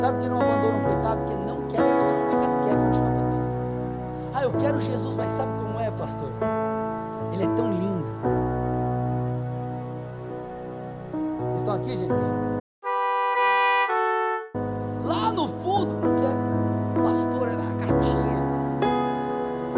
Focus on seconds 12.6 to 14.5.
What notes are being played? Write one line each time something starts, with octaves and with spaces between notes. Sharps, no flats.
G4 B4
G4 B4
F#4 A4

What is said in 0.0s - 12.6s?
Sabe por que não abandonam o pecado? Porque não querem abandonar o pecado, quer continuar pecando. Ah, eu quero Jesus, mas sabe como é, pastor? Ele é tão lindo. Aqui, gente?